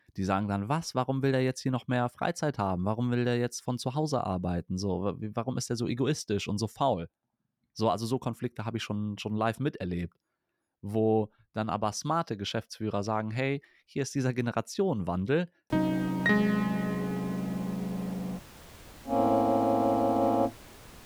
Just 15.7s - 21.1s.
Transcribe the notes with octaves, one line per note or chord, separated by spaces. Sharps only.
C3 F#3 C#4 D#4
G#3 A#6
A2 A#3 C4 C#4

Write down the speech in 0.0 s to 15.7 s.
die sagen dann, was, warum will der jetzt hier noch mehr Freizeit haben? Warum will der jetzt von zu Hause arbeiten? So, warum ist der so egoistisch und so faul? So, also so Konflikte habe ich schon, schon live miterlebt, wo dann aber smarte Geschäftsführer sagen, hey, hier ist dieser Generationenwandel,